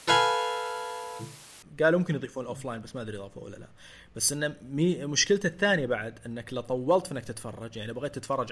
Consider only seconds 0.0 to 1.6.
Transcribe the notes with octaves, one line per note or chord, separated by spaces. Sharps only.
A4 B4 F5 G#5 B5